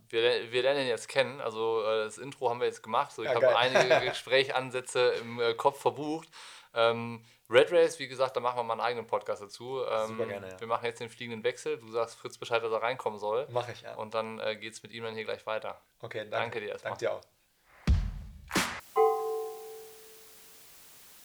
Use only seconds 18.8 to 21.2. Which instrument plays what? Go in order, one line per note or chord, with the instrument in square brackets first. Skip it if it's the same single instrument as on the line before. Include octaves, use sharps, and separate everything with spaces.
[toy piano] F#4 G4 A4 F#5 G5 C6